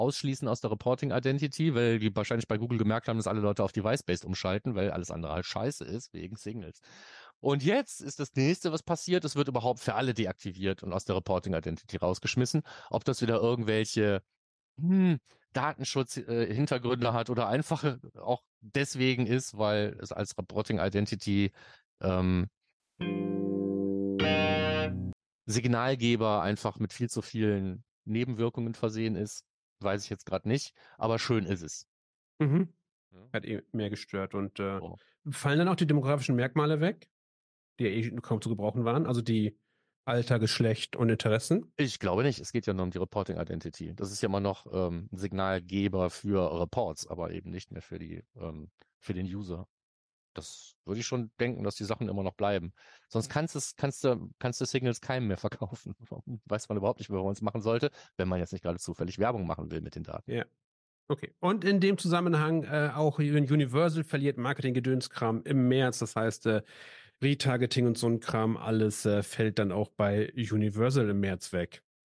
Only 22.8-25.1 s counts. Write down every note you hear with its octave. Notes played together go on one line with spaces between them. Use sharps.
G2 F3
F#2 B2 A#4 D#5